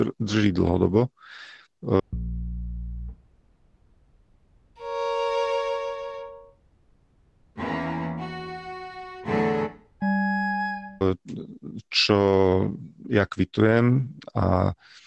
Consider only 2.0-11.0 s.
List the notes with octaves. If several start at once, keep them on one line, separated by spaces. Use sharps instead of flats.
A#1
A#4 C#5
E2 D#3 E3 A#3 C#4
F#4
E2 A2 D3 F#3 G#4 A4
G3 G#5